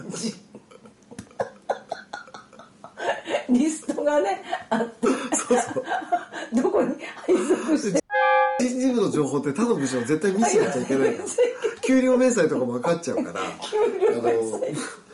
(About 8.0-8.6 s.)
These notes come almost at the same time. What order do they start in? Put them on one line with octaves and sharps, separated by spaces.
G#5 C5 G5 D6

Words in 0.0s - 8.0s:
じリストがねあって。そうそうどこに配属して。